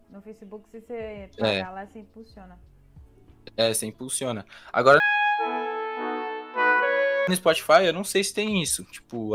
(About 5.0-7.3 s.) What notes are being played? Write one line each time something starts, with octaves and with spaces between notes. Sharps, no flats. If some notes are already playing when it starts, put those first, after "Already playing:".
Already playing: G#5
B3 E4 A4
B3 D#4 F#4
A3 D#4 F#4 B4
C#5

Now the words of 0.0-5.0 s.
No Facebook, se você É. pagar lá, você impulsiona. É, você impulsiona. Agora